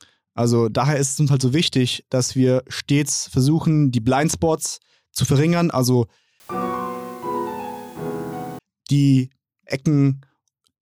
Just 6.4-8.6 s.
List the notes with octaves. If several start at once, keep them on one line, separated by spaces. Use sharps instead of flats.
A#2 F#3 B3 D6
C#6
C6
A#2 F3 G#3 B3 B5
A#5
A5
G#5
E2 C3 D#3 G#3 B3
F#5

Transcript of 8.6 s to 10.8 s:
die Ecken